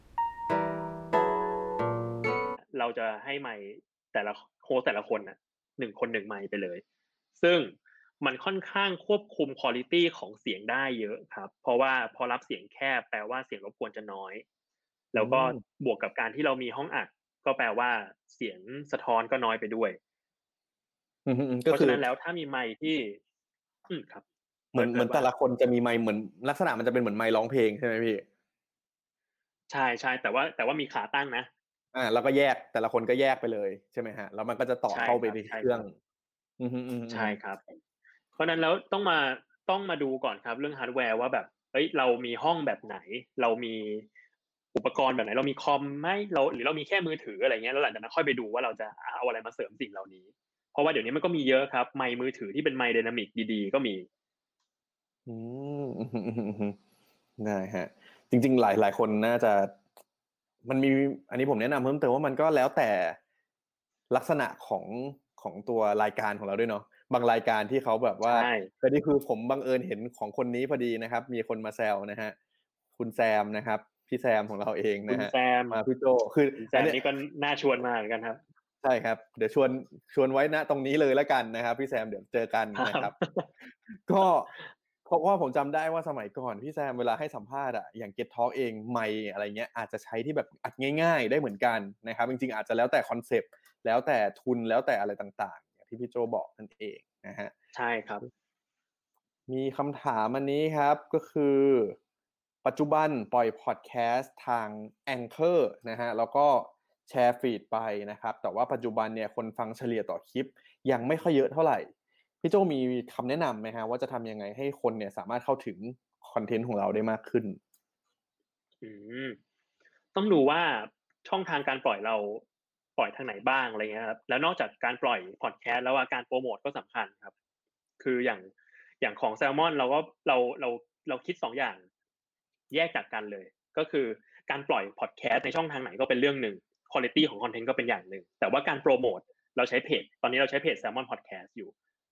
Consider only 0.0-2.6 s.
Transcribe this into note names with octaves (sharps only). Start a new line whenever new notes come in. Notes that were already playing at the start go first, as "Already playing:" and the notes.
A#5
E3 G3 A#4
F#3 E4 G#4 B4 A5
A#2
B3 C#4 A4 C#7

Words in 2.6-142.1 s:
เราจะให้ไมค์แต่ละโฮสแต่ละคนน่ะหนึ่งคนหนึ่งไมค์ไปเลยซึ่ง มันค่อนข้างควบคุมคุณ i t y ของเสียงได้เยอะครับ เพราะว่าพอรับเสียงแคบแปลว่าเสียงรบกวนจะน้อย แล้วก็อืมบวกกับการที่เรามีห้องอัดก็แปลว่าเสียงสะท้อนก็น้อยไปด้วยอืมอืมก็คือเพราะคืฉะอนั้นแล้วถ้ามีไมค์ที่อืมครับเหมือนเหมือนแต่ละคนจะมีไมค์เหมือนลักษณะมันจะเป็นเหมือนไมค์ร้องเพลงใช่ไหมพี่ใช่ใช่แต่ว่าแต่ว่ามีขาตั้งนะอ่าแล้วก็แยกแต่ละคนก็แยกไปเลยใช่ไหมฮะแล้วมันก็จะต่อใช่เข้าไปครับในใช่เครื่องครับอืมอืมอืมใช่ครับเพราะฉะนั้นแล้วต้องมาต้องมาดูก่อนครับ เรื่องฮาร์ดแวร์ว่าแบบเอ้ยเรามีห้องแบบไหนเรามีอุปกรณ์แบบไหน เรามีคอมไหมเราหรือเรามีแค่มือถืออะไรเงี้ยแล้วหลังจากนั้นค่อยไปดูว่าเราจะเอาอะไรมาเสริมสิ่งเหล่านี้เพราะว่าเดี๋ยวนี้มันก็มีเยอะครับไมค์มือถือที่เป็นไมค์ไดนามิกดีๆ ก็มีอืมอืมอืมอืมอืมได้ฮะจริง ๆ หลายหลายคนน่าจะมันมีอันนี้ผมแนะนำเพิ่มเติมว่ามันก็แล้วแต่ลักษณะของของตัวรายการของเราด้วยเนาะบางรายการที่เขาแบบว่าใช่แต่นี่คือผมบังเอิญเห็นของคนนี้พอดีนะครับ มีคนมาแซวนะฮะคุณแซมนะครับ พี่แซมของเราเองนะฮะคุณแซมมาพี่โจคือคุณแซมอันเนี้ยนี่ก็น่าชวนมาเหมือนกันครับใช่ครับ เดี๋ยวชวนชวนไว้นะตรงนี้เลยแล้วกันนะครับ พี่แซมเดี๋ยวเจอกันนะครับก็เพ ราะว่าผมจำได้ว่าสมัยก่อนพี่แซมเวลาให้สัมภาษณ์อะอย่างเก็ตทอ k เองไม่อะไรเงี้ยอาจจะใช้ที่แบบอัดง่าย ๆ ได้เหมือนกันนะครับจริงๆอาจจะแล้วแต่คอนเซปต์ แล้วแต่ทุนแล้วแต่อะไรต่างๆอย่างที่พี่โจบอกนั่นเองนะฮะใช่ครับมีคำถามอันนี้ครับก็คือปัจจุบันปล่อยพอดแคสต์ทาง Anchor นะฮะแล้วก็แชร์ฟีดไปนะครับ แต่ว่าปัจจุบันเนี่ยคนฟังเฉลี่ยต่อคลิปยังไม่ค่อยเยอะเท่าไหร่พี่โจมีคำแนะนำไหมฮะว่าจะทำยังไงให้คนเนี่ยสามารถเข้าถึงคอนเทนต์ของเราได้มากขึ้นอืมต้องดูว่าช่องทางการปล่อยเราปล่อยทางไหนบ้างอะไรเงี้ยครับแล้วนอกจากการปล่อยพอดแคสต์แล้วว่าการโปรโมทก็สำคัญครับคืออย่างอย่างของแซลมอนเราก็เราเราเราคิดสองอย่างแยกจากกันเลย ก็คือการปล่อยพอดแคสต์ในช่องทางไหนก็เป็นเรื่องหนึ่งคุณภาพของคอนเทนต์ก็เป็นอย่างหนึ่งแต่ว่าการโปรโมท เราใช้เพจ ตอนนี้เราใช้เพจ Salmon Podcast อยู่